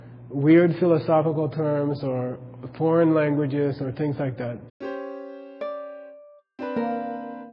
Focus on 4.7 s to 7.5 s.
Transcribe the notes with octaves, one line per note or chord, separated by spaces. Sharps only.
C#4 G4 C5
D5
C4 D4 B4
A#3 A#4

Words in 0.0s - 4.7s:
weird philosophical terms or foreign languages or things like that.